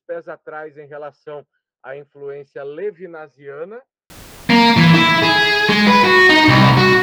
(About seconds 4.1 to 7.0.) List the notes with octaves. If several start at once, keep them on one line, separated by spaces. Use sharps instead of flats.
A#3
E3
E4
G#4
G#3
B4
F#4
D#4
C2
F#4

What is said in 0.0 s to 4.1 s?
pés atrás em relação à influência levinasiana